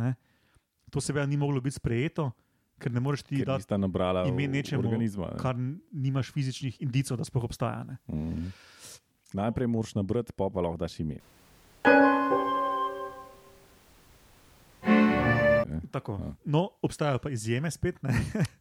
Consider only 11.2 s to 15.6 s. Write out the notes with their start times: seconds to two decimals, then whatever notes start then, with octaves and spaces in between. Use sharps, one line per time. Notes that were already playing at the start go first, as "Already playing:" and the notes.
11.85 C#4 A#4 B4 D5 G#5 A5 F#6
12.03 C6
12.31 G4 C5 C#5
14.85 F#3 A3 D4 F#4 C5
15.16 D2 A#2 D5